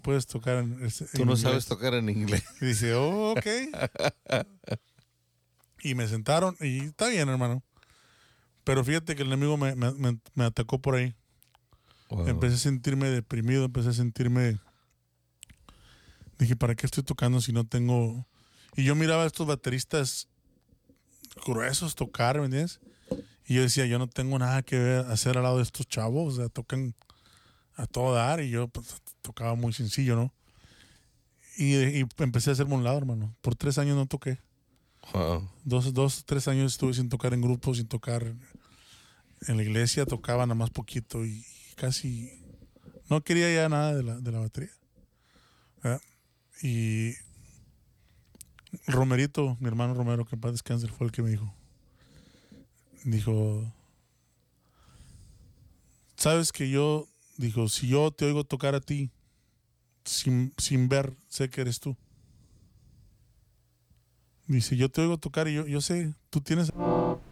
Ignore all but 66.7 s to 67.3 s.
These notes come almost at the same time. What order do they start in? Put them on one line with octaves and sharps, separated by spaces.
F3 D4 B2 E3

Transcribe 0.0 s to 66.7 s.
puedes tocar en, ese- Tú en no inglés". sabes tocar en inglés. Y dice, oh, ok. y me sentaron y está bien, hermano. Pero fíjate que el enemigo me, me- me- me atacó por ahí. Wow. Empecé a sentirme deprimido, empecé a sentirme... Dije, ¿para qué estoy tocando si no tengo...? Y yo miraba a estos bateristas gruesos tocar, ¿me entiendes? Y yo decía, yo no tengo nada que hacer al lado de estos chavos, o sea, tocan a todo dar y yo pues, tocaba muy sencillo, ¿no? Y, y empecé a hacerme un lado, hermano. Por tres años no toqué. Wow. Dos, dos, tres años estuve sin tocar en grupos, sin tocar en la iglesia, tocaba nada más poquito y, y casi no quería ya nada de la, de la batería. ¿verdad? Y Romerito, mi hermano Romero, que en paz descanse, fue el que me dijo. Dijo, sabes que yo, dijo, si yo te oigo tocar a ti, sin, sin ver, sé que eres tú. Dice, yo te oigo tocar y yo, yo sé, tú tienes